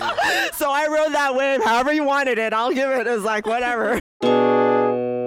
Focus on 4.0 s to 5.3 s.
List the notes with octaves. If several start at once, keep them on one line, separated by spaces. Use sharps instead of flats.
B2 D4 G#4 C#6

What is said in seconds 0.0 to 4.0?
so I wrote that wave however you wanted it. I'll give it as like whatever.